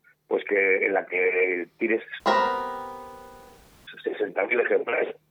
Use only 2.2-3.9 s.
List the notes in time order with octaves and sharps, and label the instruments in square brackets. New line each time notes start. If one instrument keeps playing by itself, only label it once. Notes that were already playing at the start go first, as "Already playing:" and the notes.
[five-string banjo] B3 C4 G4 A#4 A#5